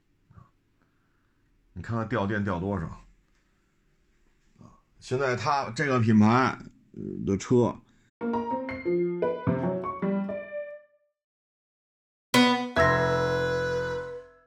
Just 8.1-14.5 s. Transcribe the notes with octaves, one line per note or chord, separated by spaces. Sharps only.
A#3
A#5
C4
C7
F3
B4
C3
F#3
C#6
G3
D5
B3
F1 B4 E5 C6 E6 G#6 A#6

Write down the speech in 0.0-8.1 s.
你看看掉电掉多少？现在它这个品牌的车，